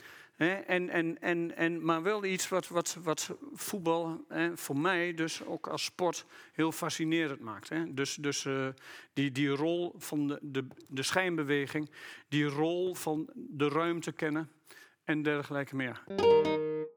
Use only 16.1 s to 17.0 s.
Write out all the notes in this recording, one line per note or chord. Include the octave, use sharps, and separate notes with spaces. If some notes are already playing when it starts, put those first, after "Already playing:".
Already playing: G3
G#4
A#4
D#3
D#4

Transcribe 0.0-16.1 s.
en, en, en, en, maar wel iets wat, wat, wat voetbal voor mij dus ook als sport heel fascinerend maakt. Dus, dus uh, die, die rol van de, de, de schijnbeweging, die rol van de ruimte kennen en dergelijke meer.